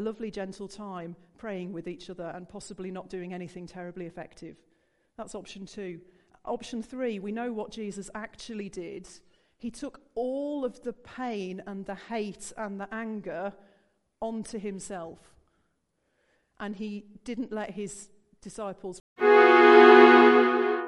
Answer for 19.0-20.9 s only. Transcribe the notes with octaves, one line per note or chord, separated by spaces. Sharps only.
B3 F4 F#4 G#4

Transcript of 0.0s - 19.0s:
lovely, gentle time praying with each other and possibly not doing anything terribly effective. That's option two. Option three, we know what Jesus actually did. He took all of the pain and the hate and the anger onto himself. And he didn't let his disciples